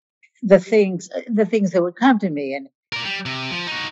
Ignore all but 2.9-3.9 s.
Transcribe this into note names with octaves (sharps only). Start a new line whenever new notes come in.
A#4 D5
G3
C3
F3
D#4 F#4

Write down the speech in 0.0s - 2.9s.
the things, the things that would come to me. And,